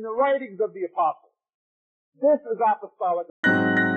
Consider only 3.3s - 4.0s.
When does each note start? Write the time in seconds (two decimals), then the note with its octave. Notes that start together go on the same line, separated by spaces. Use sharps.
3.43 G#2 F#3 C4 D#4 F#6 A#6
3.77 F#6 A#6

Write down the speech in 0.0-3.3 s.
the writings of the apostles. This is apostolic